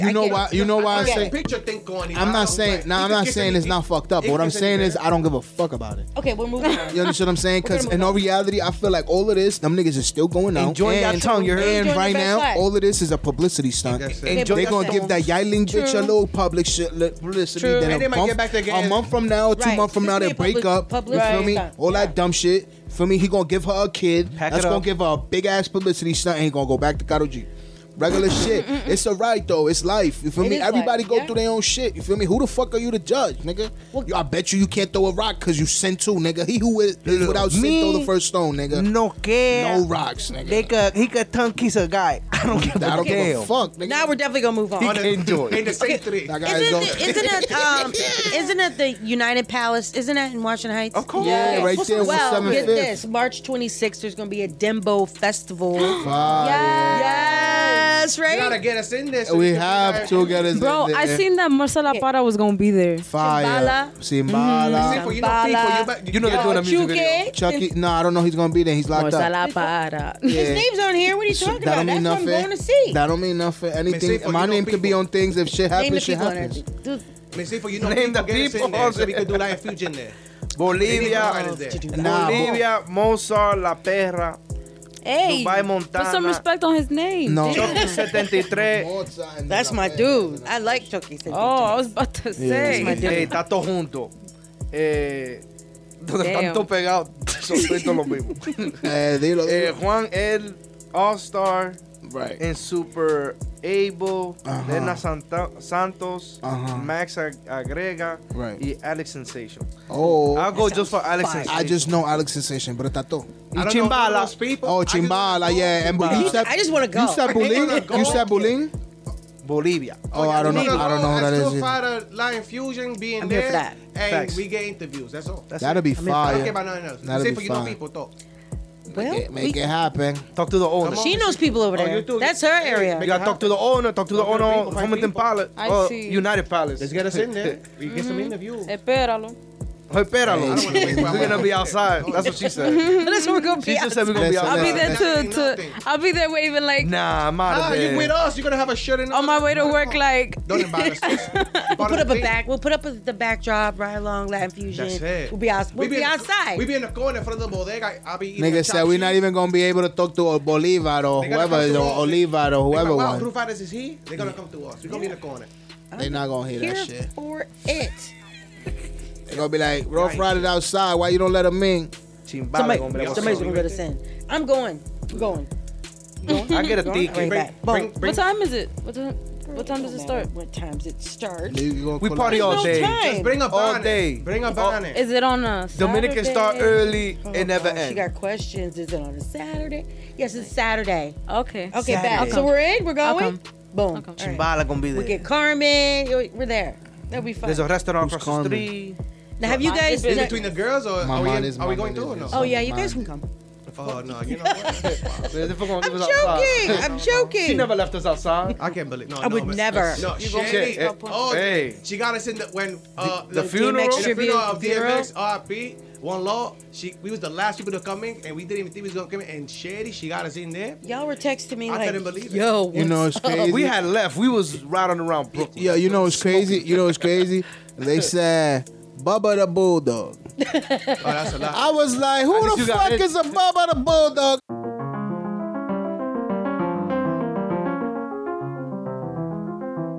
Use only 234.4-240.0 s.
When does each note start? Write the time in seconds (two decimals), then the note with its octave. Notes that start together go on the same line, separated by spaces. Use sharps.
234.49 A#2
234.64 A#3
234.79 C#3
234.93 G#3
235.09 F3
235.24 G#3
235.40 E4
235.54 C#4
235.69 G3
235.84 E4
235.99 C4
236.15 A#3
236.30 G3
236.45 C#4
236.59 F3
236.75 G2
236.90 C4
237.05 E3
237.21 A#3
237.36 G3
237.50 F3
237.66 C#4
237.81 A#3
237.95 C#4
238.11 G#4
238.26 F4
238.41 C#3
238.56 C4
238.72 G3
238.86 C3
239.02 E2
239.16 E3
239.31 G#3
239.47 F4
239.61 C4
239.76 E3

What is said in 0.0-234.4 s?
You, you know why? You know why I, I say? Picture think corny. I'm not saying. Now I'm not saying it's not fucked up. What I'm saying is, I don't give a fuck about it. Okay, we're moving. on. You understand what I'm saying? Because in all reality, I feel like all of this, them niggas is still going out. Enjoy your tongue. You're and right now, all of this is a publicity stunt. They're gonna give that Yiling bitch a little public shit publicity. Then a month from now, two months from now, they break up. You feel me? All that dumb shit. For me, he gonna give her a kid. Pack that's gonna give her a big ass publicity stunt, Ain't he gonna go back to Karol G regular shit. it's alright though. It's life. You feel It me? life, Everybody go yeah. through their own shit. You feel me? Who the fuck are you to judge, nigga? I bet you you can't throw a rock because you sent too, nigga. He who is, is without sin throw the first stone, nigga. No care. No rocks, nigga. They could, he could tongue kiss a guy. I don't give I don't give damn. a fuck, nigga. Now we're definitely gonna move on. Isn't Enjoy. In the same three. Isn't it, isn't it um isn't it the United Palace? Isn't that in Washington Heights? Of course. Yeah, right there well, get this. March 26th, there's gonna be a Dembow Festival. yeah. Yes. Yes, right. You gotta get us in there. So we, have to get us. Bro, in there. I seen that Marcela Parra was gonna be there. Fire. Chimbala. Mm-hmm. You know, people, you, you know they're doing a music video. Chucky. No, I don't know. He's gonna be there. He's locked Marcela up. Parra. Yeah. His name's on here. What are you talking that about? That's nothing. what I'm going to see. That don't mean nothing. Anything. Sifo, My name could be on things. If shit happens, shit happens. Miss Sifo, you know name people the get people. us in there, so we could do live fusion there. Bolivia, Bolivia, Mozart, La Perra, Hey, Dubai Montana. Put some respect on his name. No. Chucky 73. That's my dude. I like Chucky 73. Oh, I was about to say. Yeah. Hey, está todo junto. Eh, Donde están todos pegados, son todos los mismos. eh, dilo, dilo. Eh, Juan, el All Star. Right. en Super Able, Ajá. Lena Santa- Santos, Ajá. Max Ag- Agrega Right. y Alex Sensation. Oh, I'll go just for Alex I Sensation. just know Alex Sensation, pero está todo. y Chimbala. Oh, Chimbala, yeah. And Chimbala. you said, I just wanna go. You said I Bulín? You said Bulín? Bolivia. Oh, I don't know. I don't know who that is. Still fighter Lion Fusion being I'm here there, for that. and Facts. we get interviews. That's all. That's That'll it. be I don't care about nothing else. That'd Say be for you know people talk. Well, Make it, make we- it happen. Talk to the owner. She knows people over Oh, there. you do. That's her area. Make You gotta talk to the owner. Talk to the Talk to the owner. people, find Hamilton. Palace. I uh, see. United Palace. Let's get us in there. We get some interviews. Espéralo. Espéralo. Hey. I don't wanna wait for- We're gonna be outside. That's what she said. That's what we're gonna be. She just said we're gonna be Listen, I'll be there to, to. I'll be there waving like Nah, I'm out Ah, of you with us? You're gonna have a shirt in. on my way to work like Don't embarrass us. We'll put up a back. We'll put up the backdrop. Right along Latin Fusion. That's it. We'll be out. We'll be, in the- outside. We be in the corner in front of the bodega. I'll be eating Nigga a said we're not even gonna be able to talk to Bolivar or whoever, come or. Olivar or whoever Wow, one. Blue Fighters is he? They're gonna come to us. We're gonna be in the corner. They're not gonna hear that shit. for it. They gonna be like, Ruff Ryders outside. Why you don't let them in? Chimbala, Somebody, hombre. What's somebody's gonna let us in. I'm going. I'm going. Going? I get a Going? ticket. Right Bring, back. bring, bring, what time is it? What time what time does it start? What times it starts? You gonna We party all day. time. Just bring a All day. Bring a All- bonnet. Is it on a Dominican start early Oh, and never gosh, She got questions. Is it on a Saturday? Yes, it's Saturday. Okay. Okay, Saturday. bad. So we're in. We're going. I'll come. Boom. I'll come. All right. Chimbala gonna be there. We get Carmen. We're there. That'll be fun. There's a restaurant Who's across the street. Now, have you guys? is Is it between the girls or My are we, mind in- is- are my we going mind to or is- no? oh yeah, you guys can come. Oh no, you know what? They're gonna leave us I'm joking. outside. I'm joking. She never left us outside. I can't believe. No, I no, would but- never. No, You she, gonna check, eh, oh, hey. she got us in the when uh, The- the in funeral? in the tribute funeral of funeral? DMX RP One Law. She we was the last people to come in, and we didn't even think we was gonna come in. And Shady, she got us in there. Y'all were texting me I like, couldn't believe it. "Yo, You know it's crazy. We had left. We was riding around Brooklyn. Yeah, you know it's crazy. You know it's crazy. They said Bubba the Bulldog. Oh, that's a lot. I was like, who the fuck is a Bubba the Bulldog?